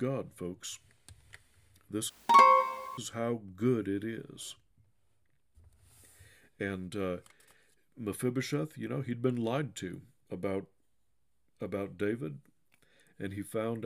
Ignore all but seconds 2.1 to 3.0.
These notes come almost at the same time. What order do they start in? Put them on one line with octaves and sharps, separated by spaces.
A#5 C#6 C5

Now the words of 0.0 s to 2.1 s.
God, folks. This